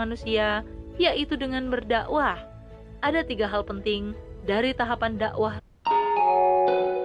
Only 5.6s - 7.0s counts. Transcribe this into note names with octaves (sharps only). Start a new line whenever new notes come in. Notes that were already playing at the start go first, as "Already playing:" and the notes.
G#4 A#5
F#3 G#5
A4 B4 G5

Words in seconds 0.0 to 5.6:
manusia, yaitu dengan berdakwah. Ada tiga hal penting dari tahapan dakwah